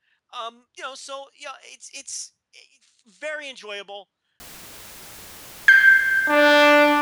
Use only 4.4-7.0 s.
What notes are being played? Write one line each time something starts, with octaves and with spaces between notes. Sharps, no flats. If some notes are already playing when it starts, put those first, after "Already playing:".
G6 C7
D4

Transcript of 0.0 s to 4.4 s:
Um, you know, so yeah, it's it's it's very enjoyable,